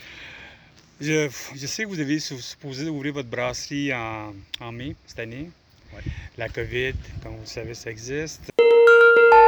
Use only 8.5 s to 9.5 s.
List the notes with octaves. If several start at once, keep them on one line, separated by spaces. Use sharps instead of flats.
A#4
A#4
F6
F6
A#4
A5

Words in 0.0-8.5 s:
Je, je sais que vous avez su- supposé ouvrir votre brasserie en, en mai cette année. Ouais. La COVID, comme vous le savez, ça existe.